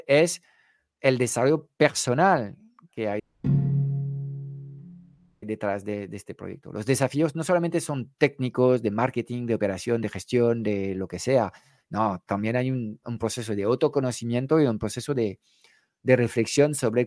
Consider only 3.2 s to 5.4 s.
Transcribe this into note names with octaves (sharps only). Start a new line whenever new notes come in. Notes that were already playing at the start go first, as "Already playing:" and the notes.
C#3 F3